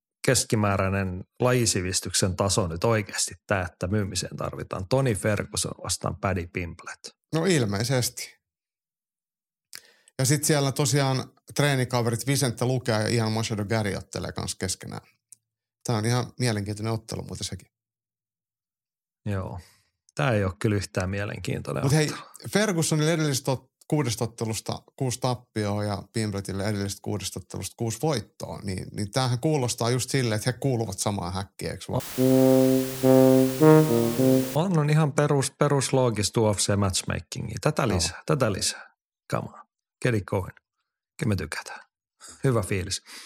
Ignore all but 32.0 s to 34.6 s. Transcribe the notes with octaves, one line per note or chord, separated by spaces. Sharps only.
C3
C3
D#3
A#2
C3